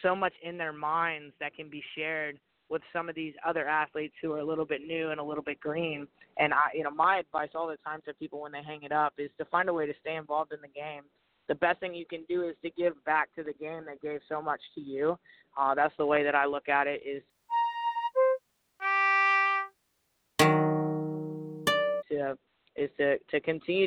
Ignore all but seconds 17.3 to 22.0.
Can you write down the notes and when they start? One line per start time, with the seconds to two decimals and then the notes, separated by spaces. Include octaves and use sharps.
17.50 A#5
18.14 C5
18.82 G4
20.39 D#3 F#3
21.67 D5